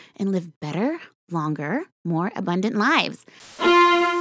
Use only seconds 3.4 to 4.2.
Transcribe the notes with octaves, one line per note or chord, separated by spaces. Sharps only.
F4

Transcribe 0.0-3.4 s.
and live better, longer, more abundant lives